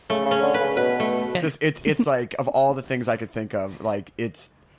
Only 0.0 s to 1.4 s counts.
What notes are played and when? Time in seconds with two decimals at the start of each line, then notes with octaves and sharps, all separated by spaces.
0.10 C#3 A3
0.25 C#3
0.31 C#4
0.42 D3
0.54 B4
0.60 C#3
0.77 B2 B4
1.00 A3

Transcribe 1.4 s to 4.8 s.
it's just it's it's like of all the things I could think of, like it's.